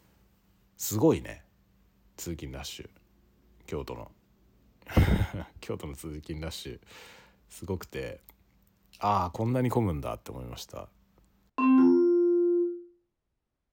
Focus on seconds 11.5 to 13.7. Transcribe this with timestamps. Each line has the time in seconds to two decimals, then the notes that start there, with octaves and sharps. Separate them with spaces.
11.58 C4
11.78 F4